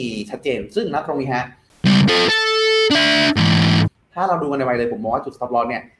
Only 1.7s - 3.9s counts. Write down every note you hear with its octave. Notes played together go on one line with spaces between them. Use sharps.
C#2 G3
F4 A4
A4
D4 E5
G#2 E3